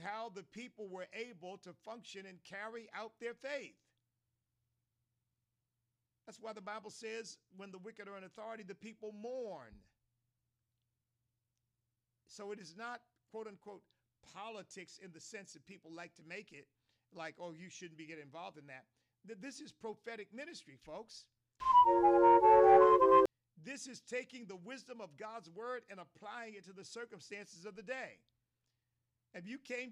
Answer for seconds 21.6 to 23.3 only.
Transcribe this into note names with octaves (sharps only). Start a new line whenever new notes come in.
C6
B5
F4 A#4 C#5 A#5
G#5
A#5
F#4 A4 C#5 A5
G5
C6
E4 G4 C5 C6
C6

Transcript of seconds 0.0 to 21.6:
how the people were able to function and carry out their faith. That's why the Bible says when the wicked are in authority, the people mourn. So it is not, quote unquote, politics in the sense that people like to make it, like, oh, you shouldn't be getting involved in that. This is prophetic ministry, folks.